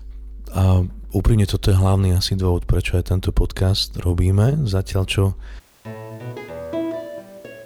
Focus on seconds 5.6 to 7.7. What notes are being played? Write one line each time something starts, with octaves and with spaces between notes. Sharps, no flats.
A2
B2
G#4
E2
E4
D5
G3
C#5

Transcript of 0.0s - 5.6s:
A úprimne toto je hlavný asi dôvod, prečo aj tento podcast robíme. Zatiaľ, čo